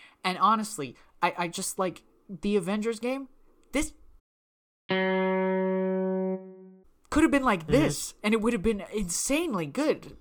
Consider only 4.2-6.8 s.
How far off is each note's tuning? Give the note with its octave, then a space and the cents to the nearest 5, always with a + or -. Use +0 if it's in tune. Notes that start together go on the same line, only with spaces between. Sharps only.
F#3 +30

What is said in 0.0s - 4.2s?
And honestly, I, I just like the Avengers game. This